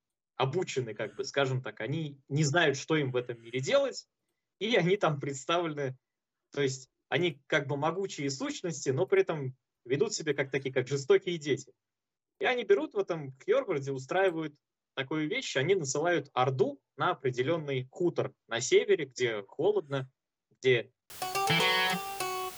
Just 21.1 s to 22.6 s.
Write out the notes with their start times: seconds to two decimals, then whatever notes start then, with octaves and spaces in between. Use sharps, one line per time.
21.22 F#4
21.35 G4
21.47 E3 A4
21.60 F#3 B4
21.90 G4
22.20 F#4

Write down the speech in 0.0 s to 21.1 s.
обучены, как бы, скажем так, они не знают, что им в этом мире делать, и они там представлены, то есть они как бы могучие сущности, но при этом ведут себя как такие, как жестокие дети. И они берут в этом Хьорварде, устраивают такую вещь, они насылают Орду на определенный хутор на севере, где холодно, где